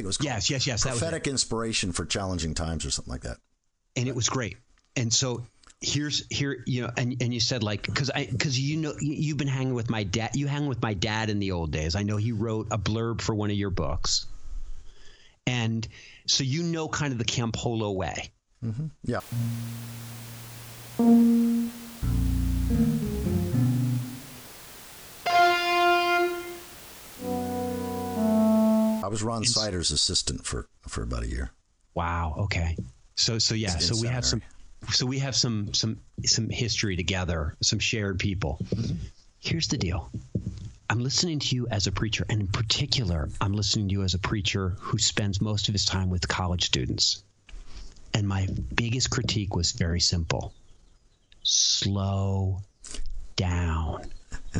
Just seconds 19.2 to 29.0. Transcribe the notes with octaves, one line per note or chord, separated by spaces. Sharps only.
A#2
A#3
A#1 F2
D#3 A3 A#3
C2 G#3
F#2 F3
B2 D3 B3 C#4
F4 F5
F#2 B3
A3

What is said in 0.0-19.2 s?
it was yes, yes, yes. Prophetic inspiration for challenging times or something like that. And it was great. And so here's here you know and, and you said like because i because you know you've been hanging with my dad you hang with my dad in the old days. I know he wrote a blurb for one of your books. And so you know kind of the campolo way. Mm-hmm. yeah